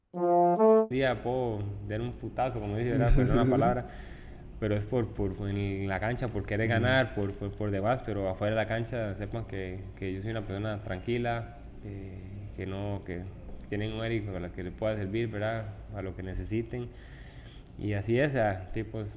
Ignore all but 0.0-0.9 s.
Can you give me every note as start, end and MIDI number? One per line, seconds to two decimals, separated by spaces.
0.16 0.54 53
0.57 0.80 57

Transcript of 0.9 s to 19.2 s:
día puedo dar un putazo, como dice, ¿verdad? Perdón la palabra, pero es por, por, por en la cancha, por querer ganar, por, por, por demás, pero afuera de la cancha sepan que, que yo soy una persona tranquila, eh, que no, que tienen un Eric a la que le pueda servir, ¿verdad? A lo que necesiten. Y así es, a tipos